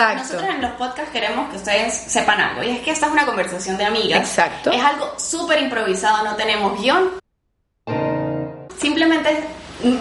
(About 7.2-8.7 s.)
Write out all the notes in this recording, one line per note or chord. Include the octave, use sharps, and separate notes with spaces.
E2 C#3 D#4 A#4 C5 A5